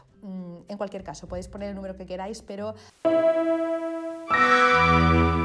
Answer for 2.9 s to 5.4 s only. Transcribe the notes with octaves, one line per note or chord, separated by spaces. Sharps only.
E4
B3 C#6 D6 E6 G#6 A#6 B6
E2